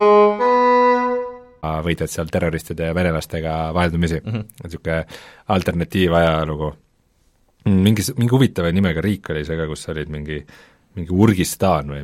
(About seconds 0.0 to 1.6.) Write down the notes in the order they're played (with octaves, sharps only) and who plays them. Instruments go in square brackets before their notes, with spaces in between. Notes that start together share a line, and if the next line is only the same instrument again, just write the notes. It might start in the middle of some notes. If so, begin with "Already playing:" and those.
Already playing: [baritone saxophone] G#3
B3